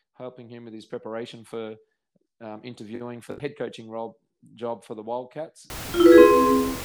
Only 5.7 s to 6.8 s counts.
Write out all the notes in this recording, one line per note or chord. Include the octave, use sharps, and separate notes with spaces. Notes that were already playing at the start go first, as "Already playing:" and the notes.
F4
E4
B4
G#4
C4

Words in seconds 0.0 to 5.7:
helping him with his preparation for interviewing for the head coaching role job for the Wildcats.